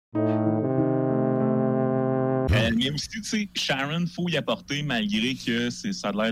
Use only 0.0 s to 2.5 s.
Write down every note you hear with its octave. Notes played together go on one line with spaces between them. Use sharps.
A2 D#4
D#3
C3
D#3
A3
A3